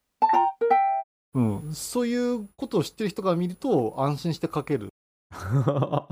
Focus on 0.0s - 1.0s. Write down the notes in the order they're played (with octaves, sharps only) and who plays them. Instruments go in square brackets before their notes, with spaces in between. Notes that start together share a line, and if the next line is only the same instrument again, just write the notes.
[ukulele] A5
F4 G5 A#5
A#4
E5 G5